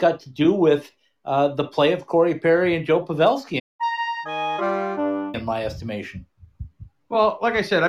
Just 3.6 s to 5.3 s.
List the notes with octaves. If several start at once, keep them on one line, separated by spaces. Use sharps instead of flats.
A#5
D#3 D#5 G#5
G3 F4
G2 D4